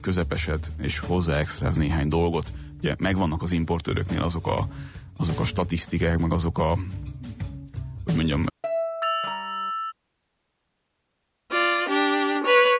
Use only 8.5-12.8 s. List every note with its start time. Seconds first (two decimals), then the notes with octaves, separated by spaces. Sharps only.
8.64 E5
9.02 E6 A6 F7
9.23 G3 A#5
11.51 F4 D5
11.88 D4 G4
12.43 B4 C#5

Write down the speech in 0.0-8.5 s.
közepeset, és hozzá extráz néhány dolgot. Ugye megvannak az importőröknél azok a, azok a statisztikák, meg azok a mondjam,